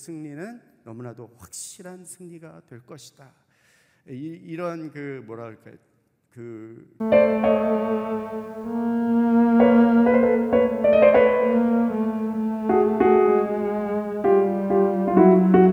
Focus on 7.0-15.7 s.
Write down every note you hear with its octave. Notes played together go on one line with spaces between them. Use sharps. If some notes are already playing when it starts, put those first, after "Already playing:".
Already playing: A3
C5 D5
C#5 D#5
A#3
B4 C#5
B4
C5
A4 B4
A3 B4 C#5
D5
D#5
C5 D5
B4 C#5
A#3
A3
A3
F#4 G#4
F#4 G#4
G#3
G3 F4 G4
F4 G4
F4
F#3 E4 F#4
F#4